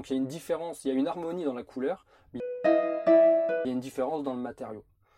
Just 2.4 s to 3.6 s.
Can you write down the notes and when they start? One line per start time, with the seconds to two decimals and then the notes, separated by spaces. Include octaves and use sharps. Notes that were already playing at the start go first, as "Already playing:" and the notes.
Already playing: B4
2.64 E4 D#5 F5
3.07 E4 D5 E5
3.49 B4